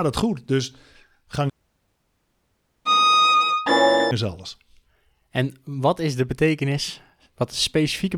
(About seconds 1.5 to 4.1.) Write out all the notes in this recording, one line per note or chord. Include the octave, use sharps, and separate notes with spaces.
D#6
A#2 E3 C#4 A6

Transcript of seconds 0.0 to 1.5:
het goed. Dus gang